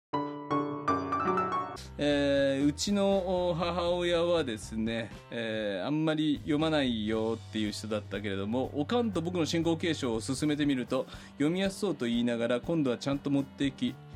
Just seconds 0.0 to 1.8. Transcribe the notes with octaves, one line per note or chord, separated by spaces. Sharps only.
D3 B5
D3 C#6
F#2 D6
D6
E6
F#3 D6
E6
C#6